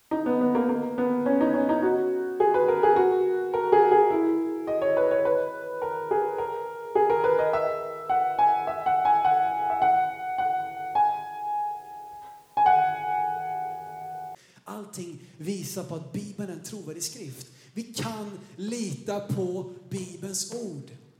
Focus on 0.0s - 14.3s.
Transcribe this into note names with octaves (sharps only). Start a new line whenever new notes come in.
D#4
B3
B3
A#3
A#3
B3
C#4
D#4
C#4
D#4
F#4
G#4
B4
A#4
G#4
F#4
A#4
G#4
G#4
E4
D#5
C#5
B4
C#5
B4
A#4
G#4
A#4
G#4
A#4
B4
D#5
E5
F#5
G#5
E5
F#5
G#5
F#5
E5
F#5
F#5
G#5
G#5
F#5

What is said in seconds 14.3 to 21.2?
Allting visar på att Bibeln är en trovärdig skrift. Vi kan lita på Bibelns ord.